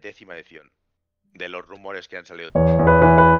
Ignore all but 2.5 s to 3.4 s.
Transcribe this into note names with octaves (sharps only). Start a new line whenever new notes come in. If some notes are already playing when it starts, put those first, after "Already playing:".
E2 C#5
E2
B4
E3 B4
B4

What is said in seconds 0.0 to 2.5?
décima edición. De los rumores que han salido